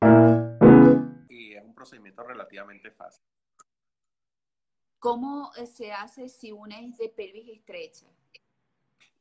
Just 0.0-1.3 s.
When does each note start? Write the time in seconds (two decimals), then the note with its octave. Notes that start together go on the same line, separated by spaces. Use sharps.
0.02 A#2 A#3 E4
0.61 C#3 E3 G#3 B3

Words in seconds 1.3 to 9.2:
y es un procedimiento relativamente fácil. ¿Cómo eh, se hace si una es de pelvis estrecha?